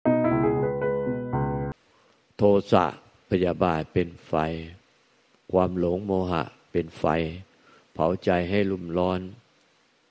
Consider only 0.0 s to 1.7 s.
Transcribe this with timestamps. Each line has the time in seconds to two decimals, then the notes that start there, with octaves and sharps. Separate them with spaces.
0.05 B2 D#4
0.24 E4
0.31 C#2
0.43 G#4
0.56 C#2
0.63 B4
0.81 G#3 B4
1.06 B2
1.33 C#2